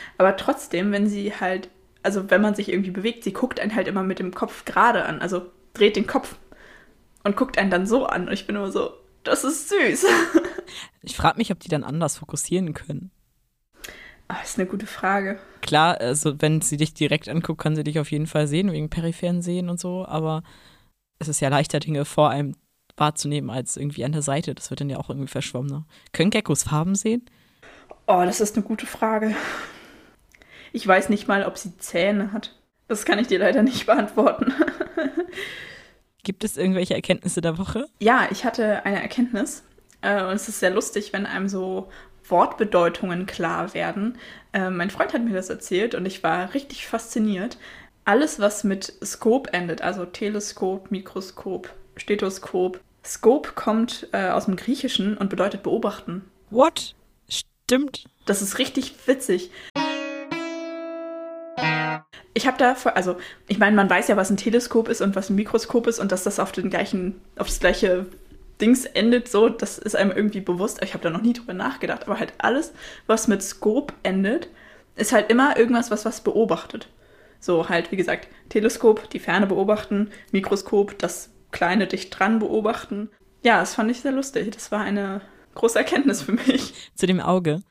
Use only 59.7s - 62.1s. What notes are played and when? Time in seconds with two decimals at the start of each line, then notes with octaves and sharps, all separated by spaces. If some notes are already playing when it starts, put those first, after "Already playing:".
59.76 C#4 D#4
60.31 E4
61.57 D#3 B3